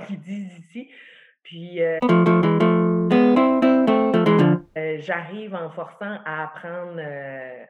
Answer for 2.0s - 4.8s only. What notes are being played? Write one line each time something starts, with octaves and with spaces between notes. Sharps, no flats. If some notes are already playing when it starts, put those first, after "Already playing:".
B3
F3 A3
F3 A3
E3 G#3
F3 A3
G#3 B3
C4 E4
C4 E4
A3 C4
F3 A3
E3 G#3
D3 F3